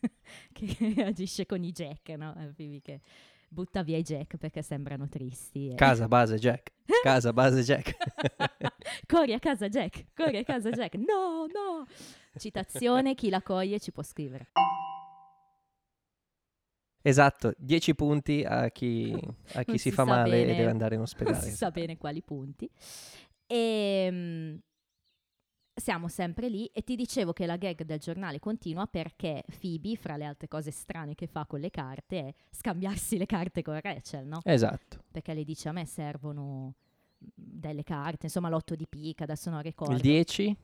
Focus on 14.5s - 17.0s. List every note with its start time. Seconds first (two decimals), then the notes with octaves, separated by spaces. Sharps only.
14.56 G5 B5 C6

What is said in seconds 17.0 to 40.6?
esatto, 10 punti a chi, a chi Non si, si fa male bene. e deve andare in Non ospedale. si sa bene quali punti. E siamo sempre lì e ti dicevo che la gag del giornale continua perché Phoebe, fra le altre cose strane che fa con le carte, è scambiarsi le carte con Rachel, no? Esatto. Perché le dice a me servono delle carte, insomma l'otto di picca, adesso non ricordo. Il 10?